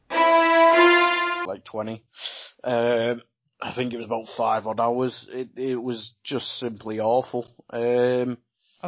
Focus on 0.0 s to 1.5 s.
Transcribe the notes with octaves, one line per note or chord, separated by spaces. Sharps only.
E4
F4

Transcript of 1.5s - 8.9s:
like twenty. Um, I think it was about five odd hours. It it was just simply awful. Um, I